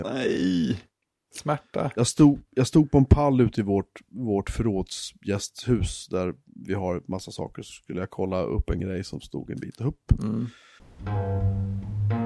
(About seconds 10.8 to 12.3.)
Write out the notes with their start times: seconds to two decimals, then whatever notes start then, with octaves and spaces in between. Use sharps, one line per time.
10.99 G2
11.06 G#2
11.14 G2
11.40 G2
11.82 G#2
12.10 A#2